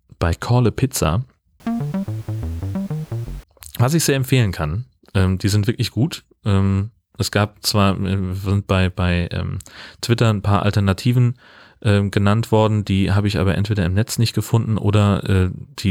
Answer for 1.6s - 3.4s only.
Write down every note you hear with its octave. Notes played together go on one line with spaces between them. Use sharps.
A#3
D3
G3
A2
A2
E2
G2
G3
D#3
A#2
F#1